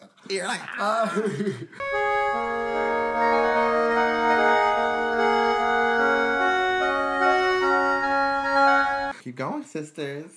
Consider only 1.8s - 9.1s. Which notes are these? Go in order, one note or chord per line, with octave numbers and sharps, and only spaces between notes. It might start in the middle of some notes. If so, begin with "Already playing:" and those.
Already playing: C#5
G#4
A#3
D#4
A#3
A#5
G#5
F#5
A#3 D#5
D#5
D#4 F#5
D#5
G#4 F#5
A#3
G#4 F#5
A#3
C#4
F#4
C#4 D#5
F#4 F#5
C#4 A#5
C#4 G#5
C#4 A#5
G#5
F#5
G#5
C#4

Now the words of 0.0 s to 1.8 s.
ugh. You're like,